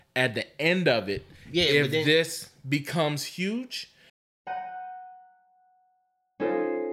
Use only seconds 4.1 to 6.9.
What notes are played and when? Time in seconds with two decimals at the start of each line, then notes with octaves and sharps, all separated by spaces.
4.47 F#5 A#5 G6 D#7
6.40 C#4 D#4 F4 A4 C5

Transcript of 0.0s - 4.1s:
at the end of it, Yeah, if then- this becomes huge,